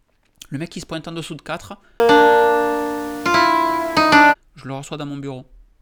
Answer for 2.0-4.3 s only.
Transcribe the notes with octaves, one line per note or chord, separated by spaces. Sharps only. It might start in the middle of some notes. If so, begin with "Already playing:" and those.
Already playing: A#3
D4
F4
E4
D#4
D4